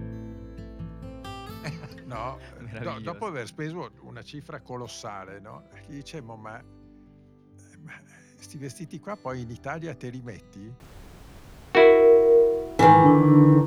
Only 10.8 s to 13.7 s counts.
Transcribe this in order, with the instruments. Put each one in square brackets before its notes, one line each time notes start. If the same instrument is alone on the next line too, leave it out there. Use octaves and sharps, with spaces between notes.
[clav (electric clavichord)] E4 F#4 [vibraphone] A#4
[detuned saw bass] G#2 [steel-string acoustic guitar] D#3 E3 [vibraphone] G#5
[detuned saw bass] D3 [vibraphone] D4 E4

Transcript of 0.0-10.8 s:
No, Meraviglioso. dopo aver speso una cifra colossale, no? Gli dice, "Mo, ma, ma sti vestiti qua poi in Italia te li metti?